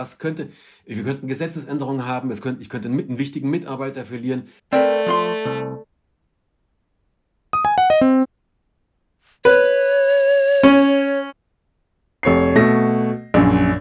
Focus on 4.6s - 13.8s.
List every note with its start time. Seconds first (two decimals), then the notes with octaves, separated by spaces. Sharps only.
4.73 A3 C4 A#4 B4 D5
5.06 F3 F4 C6
5.45 C2
7.53 D#6
7.65 G#5
7.78 F#5
7.90 D#5
8.01 C4
9.45 B4 C#5
10.63 C#4
12.23 F1 C#5 C7
12.55 B2 A3 F#4 A#6
13.34 A#1 F#2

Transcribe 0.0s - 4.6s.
Was könnte, wir könnten Gesetzesänderungen haben, es könnte, ich könnte einen, einen wichtigen Mitarbeiter verlieren,